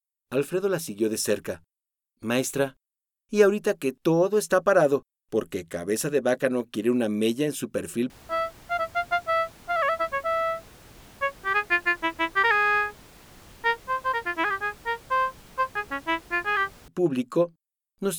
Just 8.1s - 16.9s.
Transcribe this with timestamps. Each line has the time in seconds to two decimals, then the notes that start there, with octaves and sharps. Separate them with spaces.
8.30 E5
8.70 F5
8.79 E5
8.95 F5
9.12 F5
9.28 E5
9.69 F5
9.76 E5
9.82 C#5
9.89 E5
10.00 E5
10.13 C#5
10.25 E5
11.22 C#5
11.45 G4
11.54 G#4
11.71 F4
11.86 F4
12.03 E4
12.20 E4
12.36 G4
12.44 A#4
12.51 G#4
13.64 A#4
13.89 C5
14.05 C5
14.14 A#4
14.26 F4
14.38 E4
14.44 G#4
14.50 G4
14.62 G#4
14.86 A#4
15.11 C5
15.58 C5
15.75 G#4
15.91 C#4
16.07 E4
16.31 F4
16.45 G#4
16.56 G4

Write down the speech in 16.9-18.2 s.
público, nos